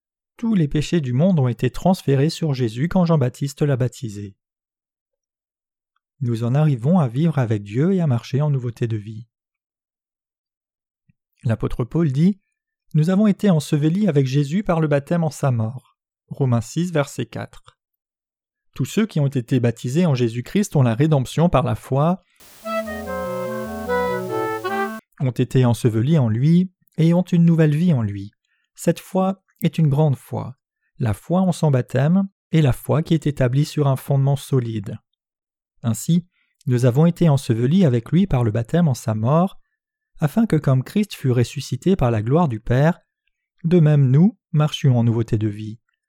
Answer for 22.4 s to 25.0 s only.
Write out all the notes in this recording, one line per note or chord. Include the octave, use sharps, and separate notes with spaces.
A3 E5
E2 D#5
F#3 C5
B2
A3
E2
F#3 B4
B2
A2 A4
A2
F#4
A3 G4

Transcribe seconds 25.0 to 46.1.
ont été ensevelis en lui et ont une nouvelle vie en lui. Cette foi est une grande foi. La foi en son baptême est la foi qui est établie sur un fondement solide. Ainsi, nous avons été ensevelis avec lui par le baptême en sa mort, afin que comme Christ fut ressuscité par la gloire du Père, de même nous marchions en nouveauté de vie.